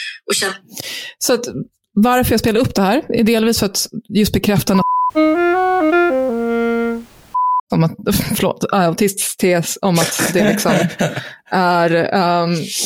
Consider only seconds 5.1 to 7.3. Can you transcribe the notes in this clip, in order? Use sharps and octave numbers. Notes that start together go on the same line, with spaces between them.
D#4
F4
F#4
D#4
F4
C4
A#3